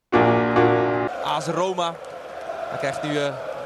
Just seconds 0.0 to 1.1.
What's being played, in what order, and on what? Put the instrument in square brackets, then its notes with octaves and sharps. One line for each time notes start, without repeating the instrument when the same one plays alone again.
[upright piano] A#1 A#2 A#3 D4 F#4
A#2 A#3 D4 F#4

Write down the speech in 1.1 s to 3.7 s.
AS Roma. Hij krijgt nu een